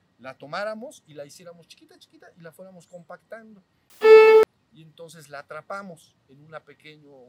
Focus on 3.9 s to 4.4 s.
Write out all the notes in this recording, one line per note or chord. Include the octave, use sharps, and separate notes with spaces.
A4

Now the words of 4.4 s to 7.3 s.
Y entonces la atrapamos en un pequeño